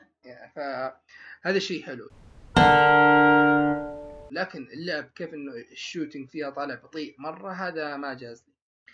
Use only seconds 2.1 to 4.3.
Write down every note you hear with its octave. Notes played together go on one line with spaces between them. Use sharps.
D3 D4 A#4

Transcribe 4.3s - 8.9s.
لكن اللعب كيف إنه ال shooting فيها طالع بطيء مرة هذا ما جاز لي.